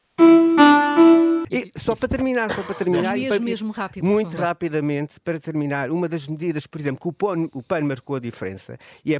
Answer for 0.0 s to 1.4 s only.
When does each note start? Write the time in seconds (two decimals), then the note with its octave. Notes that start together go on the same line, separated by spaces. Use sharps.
0.19 E4
0.58 D4
0.97 E4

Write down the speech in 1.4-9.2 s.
E, só para terminar, só para terminar, mesmo, para, mesmo rápido, muito rapidamente, para terminar, uma das medidas, por exemplo, que o PAN, o PAN marcou a diferença, e é